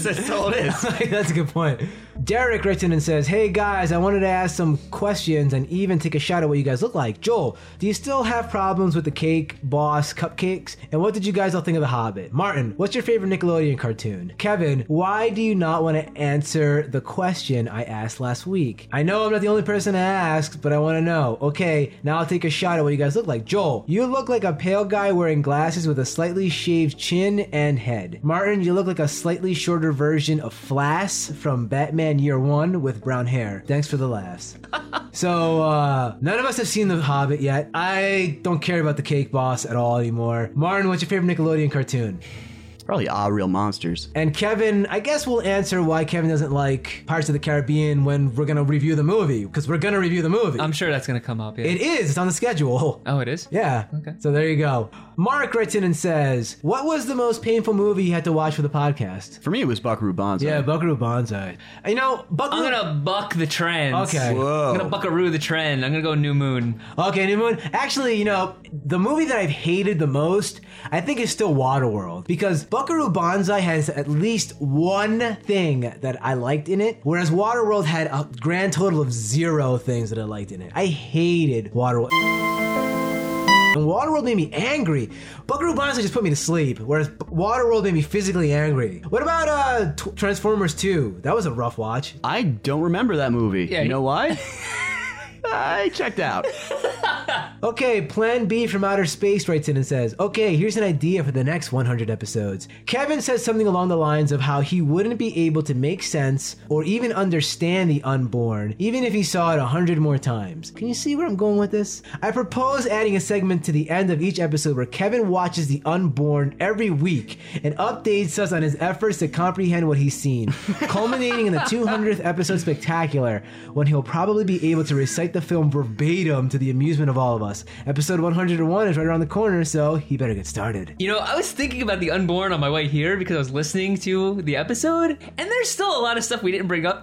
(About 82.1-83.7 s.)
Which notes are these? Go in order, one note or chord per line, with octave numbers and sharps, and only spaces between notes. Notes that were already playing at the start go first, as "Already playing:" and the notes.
Already playing: E3 C6
A3
A3
A3
C4
E3
A3
A2
G3 B5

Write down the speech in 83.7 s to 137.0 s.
And Waterworld made me angry. Buckaroo Banzai just put me to sleep, whereas Waterworld made me physically angry. What about uh, T- Transformers 2? That was a rough watch. I don't remember that movie. Yeah, you you- know why? I checked out. Okay, Plan B from Outer Space writes in and says, Okay, here's an idea for the next 100 episodes. Kevin says something along the lines of how he wouldn't be able to make sense or even understand the unborn, even if he saw it a hundred more times. Can you see where I'm going with this? I propose adding a segment to the end of each episode where Kevin watches the unborn every week and updates us on his efforts to comprehend what he's seen, culminating in the 200th episode spectacular, when he'll probably be able to recite the film verbatim to the amusement of all of us. Episode 101 is right around the corner, so he better get started. You know, I was thinking about the unborn on my way here because I was listening to the episode, and there's still a lot of stuff we didn't bring up